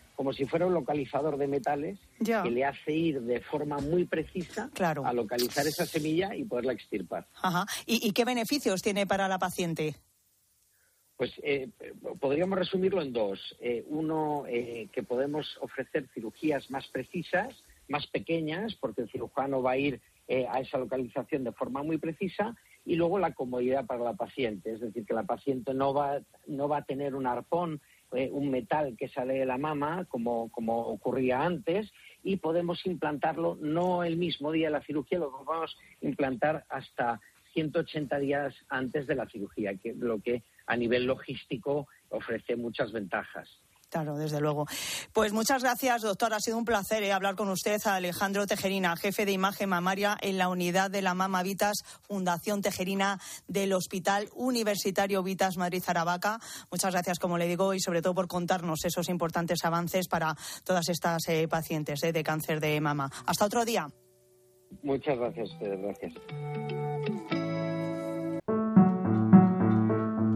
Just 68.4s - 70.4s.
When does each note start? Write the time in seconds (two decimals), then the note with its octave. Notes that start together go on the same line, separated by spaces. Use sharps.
68.48 A3
68.76 F#3
69.05 A2
69.33 F#3
69.60 A2
69.89 A3
70.18 A2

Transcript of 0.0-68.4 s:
como si fuera un localizador de metales, Ya. que le hace ir de forma muy precisa Claro. a localizar esa semilla y poderla extirpar. Ajá. ¿Y, y qué beneficios tiene para la paciente? Pues eh, podríamos resumirlo en dos. Eh, uno, eh, que podemos ofrecer cirugías más precisas, más pequeñas, porque el cirujano va a ir eh, a esa localización de forma muy precisa. Y luego la comodidad para la paciente, es decir, que la paciente no va, no va a tener un arpón, eh, un metal que sale de la mama, como, como ocurría antes, y podemos implantarlo no el mismo día de la cirugía, lo podemos implantar hasta 180 días antes de la cirugía, que lo que a nivel logístico ofrece muchas ventajas. Claro, desde luego. Pues muchas gracias, doctor. Ha sido un placer eh, hablar con usted, Alejandro Tejerina, jefe de imagen mamaria en la unidad de la Mama Vitas, Fundación Tejerina del Hospital Universitario Vitas Madrid Aravaca. Muchas gracias, como le digo, y sobre todo por contarnos esos importantes avances para todas estas eh, pacientes eh, de cáncer de mama. Hasta otro día. Muchas gracias a gracias.